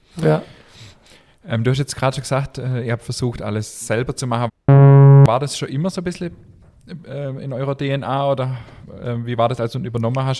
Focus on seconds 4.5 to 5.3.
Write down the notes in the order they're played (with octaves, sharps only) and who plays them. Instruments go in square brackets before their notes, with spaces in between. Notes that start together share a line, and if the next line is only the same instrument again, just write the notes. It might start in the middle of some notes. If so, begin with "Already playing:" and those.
[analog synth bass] C#3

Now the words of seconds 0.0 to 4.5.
Ja. Ähm, du hast jetzt gerade schon gesagt, äh, ihr habt versucht, alles selber zu machen.